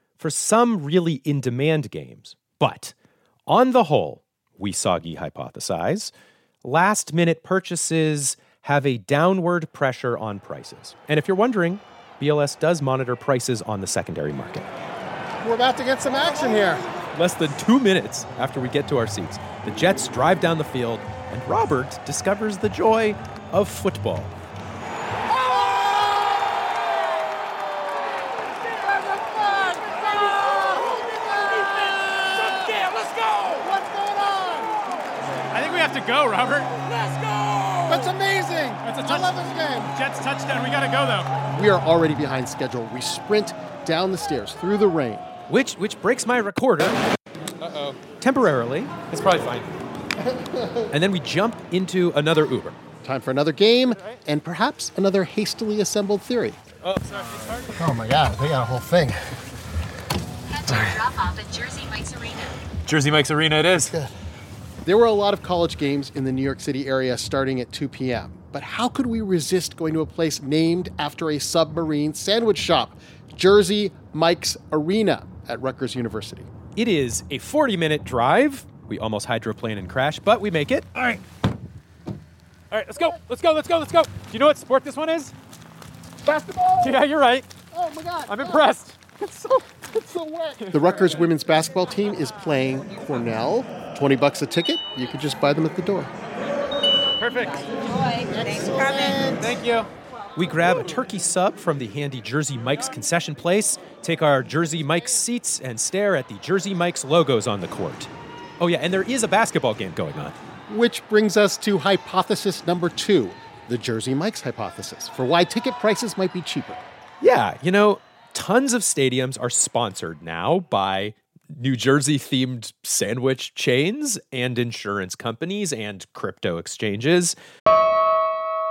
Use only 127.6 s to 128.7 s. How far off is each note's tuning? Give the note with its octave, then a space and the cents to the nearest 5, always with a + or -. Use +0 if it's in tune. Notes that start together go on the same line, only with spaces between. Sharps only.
E5 -45 C#6 +0